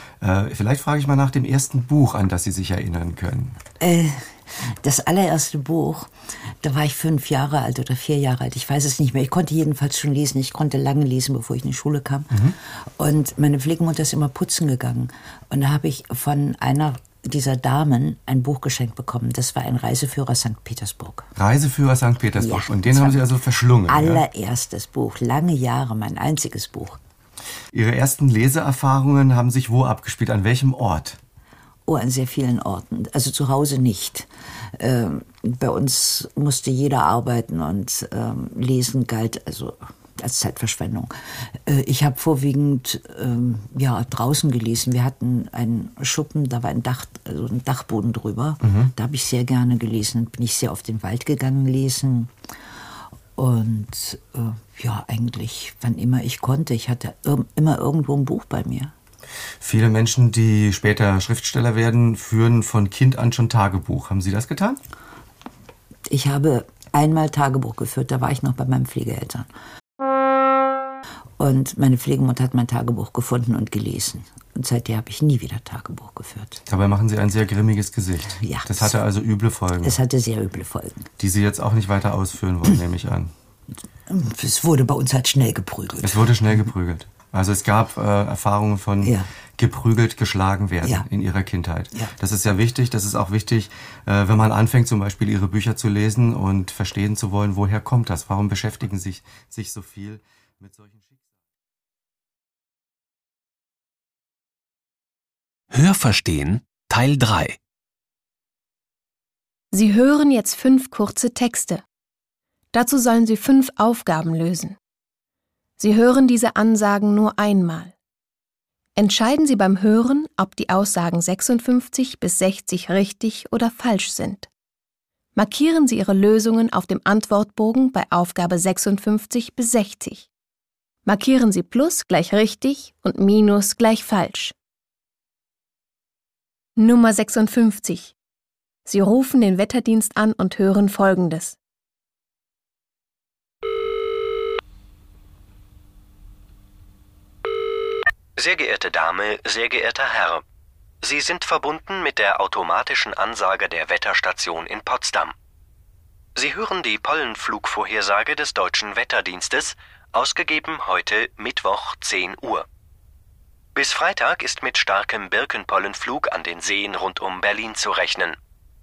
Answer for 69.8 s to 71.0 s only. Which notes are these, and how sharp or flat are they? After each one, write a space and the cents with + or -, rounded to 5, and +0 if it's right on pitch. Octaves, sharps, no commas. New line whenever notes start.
C4 +35